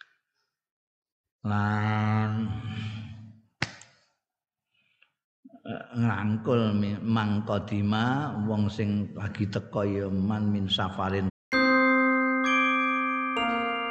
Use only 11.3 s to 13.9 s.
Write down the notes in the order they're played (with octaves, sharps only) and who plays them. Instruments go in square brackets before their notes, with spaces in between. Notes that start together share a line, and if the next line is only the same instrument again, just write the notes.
[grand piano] C4 [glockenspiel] D#6 G6 C7
[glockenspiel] D6 G#6 D7 G7
[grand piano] A#3 [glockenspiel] F6 C7 F7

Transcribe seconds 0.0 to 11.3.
lan ngangkul mangkodima wong sing lagi teko ya man min safarin